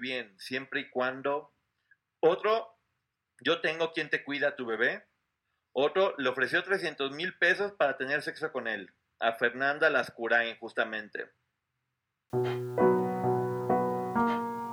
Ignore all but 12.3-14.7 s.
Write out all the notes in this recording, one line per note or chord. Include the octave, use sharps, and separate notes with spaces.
B2
F#3 B3 F#4 B4
B2
F#3 B3 F#4 B4
A#3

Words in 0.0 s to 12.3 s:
bien, siempre y cuando. Otro, yo tengo quien te cuida a tu bebé. Otro, le ofreció 300 mil pesos para tener sexo con él. A Fernanda Lascurain, justamente.